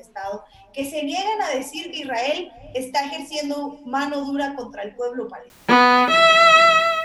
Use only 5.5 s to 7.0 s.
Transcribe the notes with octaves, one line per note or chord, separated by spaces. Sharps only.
B3
E5